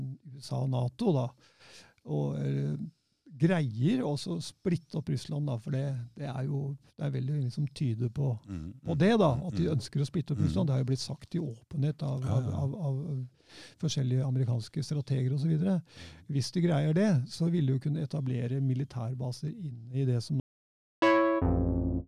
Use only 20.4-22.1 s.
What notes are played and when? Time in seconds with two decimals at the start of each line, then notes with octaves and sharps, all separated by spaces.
21.02 E4 C#5
21.42 A1 F2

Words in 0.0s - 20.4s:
USA og Nato da, og, greier å splitte opp Russland, da, for det, det er jo det er veldig mye som tyder på, Mm. på det, da, at de Mm. ønsker å splitte opp Mm. Russland. Det har jo blitt sagt i åpenhet av, Ja, av, ja. av, av forskjellige amerikanske strateger osv. Hvis de greier det, så vil de jo kunne etablere militærbaser inne i det som